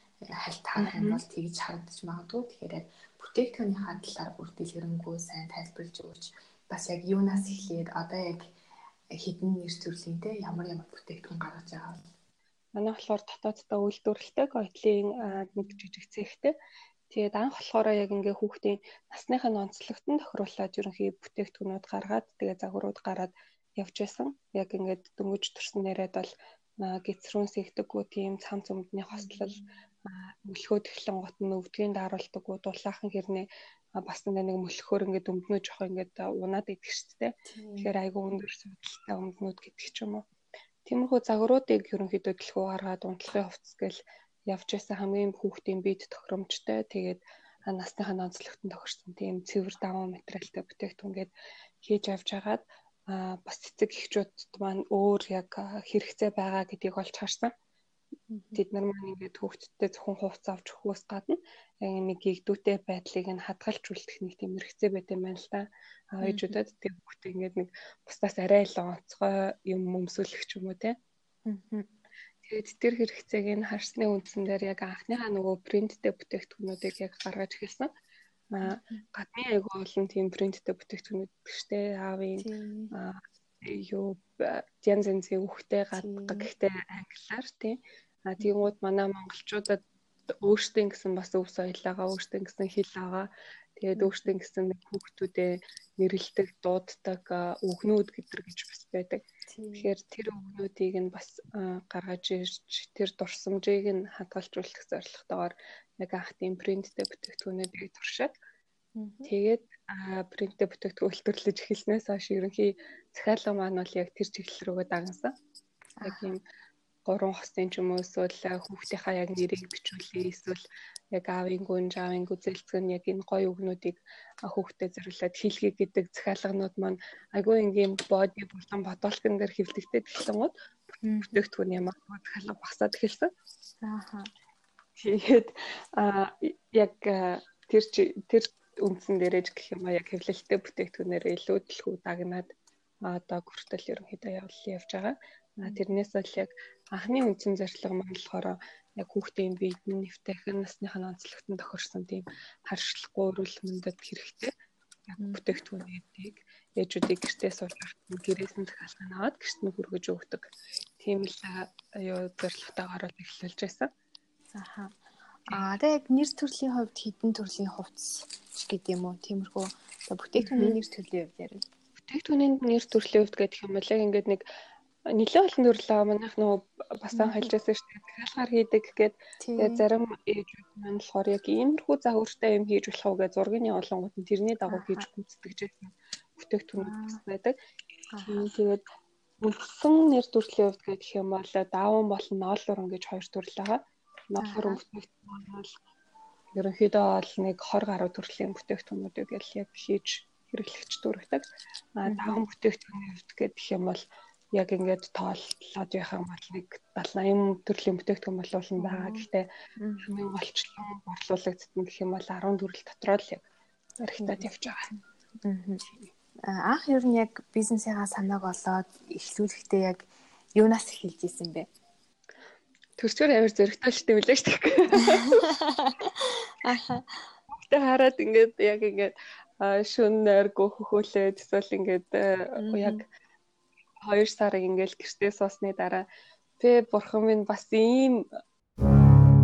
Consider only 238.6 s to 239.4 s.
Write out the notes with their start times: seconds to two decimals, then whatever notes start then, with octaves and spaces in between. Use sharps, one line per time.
238.79 C#2 G#2 C#3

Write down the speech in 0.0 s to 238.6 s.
хальтаар юм бол тэгж харагдаж магадгүй. Тэгэхээр бүтээгдэхүүний хадлаар бүр дэлгэрэнгүй сайн тайлбарлаж өгч бас яг юунаас эхлээд одоо яг хідэн нэр төрлийн те ямар ямар бүтээгдэхүүн гаргаж байгаа вэ? Манай болохоор дотооддоо үйлдвэрлэлтэй гойтлын нэг жижиг цэгтэй. Тэгээд анх болохоор яг ингээ хүүхдийн насныхаа онцлогтон тохируулаад ерөнхий бүтээгдэхүүнүүд гаргаад тэгээд загварууд гараад явж байсан. Яг ингээд дөнгөж төрсөн нэрэд бол гисрүүн сэгдэггүй тийм цам цөмдний хослол мөлхөө тэглэн гот нь өвдгийн daarуулдаггүй дулаахан хэрнээ бас нэг мөлхөөр ингээд өмднөө жоох ингээд унаад идэх шүү дээ. Тэгэхээр айгүй өндөр судалтай өмднүүд гэдэг ч юм уу. Тиймэрхүү загваруудыг ерөнхийдөө дэлхөө гаргаад унтлагын хувцас гэл явж байсан хамгийн хүүхдийн биед тохиромжтой. Тэгээд насныхаа нонцлогтон тохирсон тийм цэвэр даваа материалтай бүтээгдэхүүн гээд хийж авч хагаад бас цэцэг эхчүүд маань өөр яг хэрэгцээ байгаа гэдгийг олж харсан. Тэд нар маань ингээд хүүхдтэй зөвхөн хувц авч өгөхөөс гадна яг нэг гэгдүүтэй байдлыг нь хадгалж үлдэх нэг тийм хэрэгцээ байт юм байна л да. Ээжүүдэд тийм хүүхдээ ингээд нэг бусдаас арай л онцгой юм өмсүүлэх ч юм уу те. Тэгээд тэр хэрэгцээг нь харсны үндсэн дээр яг анхныхаа нөгөө принттэй бүтээгдэхүүнүүдийг яг гаргаж эхэлсэн. Аа гадны айгу олон тийм принттэй бүтээгдэхүүнүүд гэжтэй аавын юу янз янзын үхтэй гадаг гэхдээ англиар тийм А тиймүүд манай монголчуудад өөртөө гэсэн бас өв соёлоогоо өөртөө гэсэн хэл байгаа. Тэгээд өөртөө гэсэн хүүхдүүдээ нэрлдэг, дууддаг үгнүүд гэдэр гэж бас байдаг. Тэгэхээр тэр үгнүүдийг нь бас гаргаж ирж тэр дурсамжийг нь хадгалжуулах зорилготойгоор яг анх тийм принттэй бүтээгдэхүүнүүдийг туршаад тэгээд принттэй бүтээгдэхүүн үйлдвэрлэж эхэлснээс хойш ерөнхий захиалга маань бол яг тэр чиглэл рүүгээ дагнасан. Яг юм гурван хосын ч юм уу эсвэл хүүхдийнхаа яг нэрийг бичүүлээ эсвэл яг аавын гүн, аавын гүзэлцэг нь яг энэ гоё үгнүүдийг хүүхдэд зориулаад хэлхий гэдэг захиалганууд маань айгүй ингийн боди булан бодолтын дээр хэвлэгдээд эхэлсэн гот бүтээгдэхүүн ямар захиалга багасаад эхэлсэн. Ааха. Тэгээд а яг тэр тэр үндсэн дээрэж гэх юм а яг хэвлэлтэй бүтээгдэхүүнээр илүү дэлхүү дагнаад одоо хүртэл ерөнхийдөө явж байгаа. Тэрнээс бол яг анхны үндсэн зорилго маань болохоор яг хүүхдийн биед нь нэвтэхэн насныхаа онцлогтон тохирсон тийм харшилахгүй өрүүл мөндөд хэрэгтэй яг бүтээгдэхүүнүүдийг ээжүүдийг гэртээ суулгах гэрээс нь захиалгын аваад гэрт нь хүргэж өгдөг. Тийм л юу зорилготойгоор эхлүүлж байсан. Аха. Аа тэгээ нэр төрлийн хувьд хідэн төрлийн хувцс ч гэдэг юм уу? Тиймэрхүү бүтээгдэхүүний нэр төрлийн хувьд яриа. Бүтээгдэхүүний нэр төрлийн хувьд гэдэг юм бол яг ингээд нэг нэлээд олон төрлөө манайх нөгөө бас ан хэлжсэн шүү дээ. Захиалгаар хийдэг гэгээд тэгээ зарим ээжүүд маань болохоор яг иймэрхүү загвартай юм хийж болох уу гэж зургийн олонгууд нь тэрний дагуу хийж гүйцэтгэж байсан бүтээгдэхүүнүүд бас байдаг. Тэгээд үндсэн нэр төрлийн хувьд гэх юм бол дааван болон ноолуран гэж хоёр төрөл байгаа. Ноолуран бүтээгдэхүүн бол ерөнхийдөө бол нэг 20 гаруй төрлийн бүтээгдэхүүнүүдийг л яг хийж хэрэглэгч дүүргдэг. А дааван бүтээгдэхүүний хувьд гэх юм бол яг ингээд тооллоод яхаа бол нэг 70 80 төрлийн бүтээгдэхүүн болуулсан байгаа. Гэхдээ хамгийн голчлон борлуулагдсан гэх юм бол 10 төрөл дотроо л яг архитект явж байгаа. Аа анх ер нь яг бизнесийнхаа санааг олоод эхлүүлэхдээ яг юунаас эхэлж исэн бэ? Төрчөр авир зөрөгтэй үлээ шүү дээ. Аха. Тэ хараад ингээд яг ингээд шүн нойр гөхөхөлээ эсвэл ингээд яг 2 сарыг ингээл гэртээ суусны дараа тэ бурхан минь бас ийм